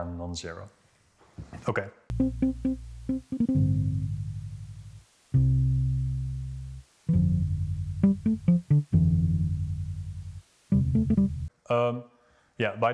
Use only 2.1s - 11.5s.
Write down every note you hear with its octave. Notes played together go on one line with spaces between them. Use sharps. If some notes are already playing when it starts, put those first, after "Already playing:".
Already playing: A#1 A#2
C4
C4
C4
C4
C4
A#3
C4
A1 G2 D3
C2 C3
E3
G1 F2 D3 F3
G3
A3
F3
D3
G1 F2 D3 E3
E1 D2 C3 G3
A3
A3
G3